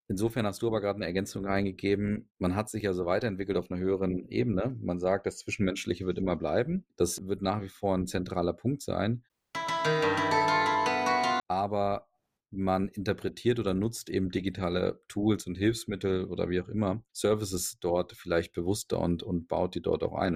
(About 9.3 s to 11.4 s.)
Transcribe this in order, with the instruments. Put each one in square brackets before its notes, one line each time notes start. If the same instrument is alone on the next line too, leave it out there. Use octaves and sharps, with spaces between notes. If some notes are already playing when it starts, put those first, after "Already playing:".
[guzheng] E4
E4
D#3
G2
E4
A4
F4
E4
B3
F#4
F4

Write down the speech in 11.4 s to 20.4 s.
Aber man interpretiert oder nutzt eben digitale Tools und Hilfsmittel oder wie auch immer, Services dort vielleicht bewusster und, und baut die dort auch ein.